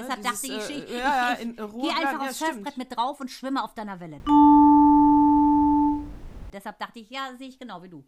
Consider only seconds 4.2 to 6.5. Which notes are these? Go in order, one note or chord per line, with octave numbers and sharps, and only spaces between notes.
D4 A5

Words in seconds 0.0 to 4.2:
deshalb Dieses, dachte ich, ich, äh, ich, ja, ja, ich, ich gehe einfach bleiben, aufs Surfbrett mit drauf und schwimme auf deiner Welle.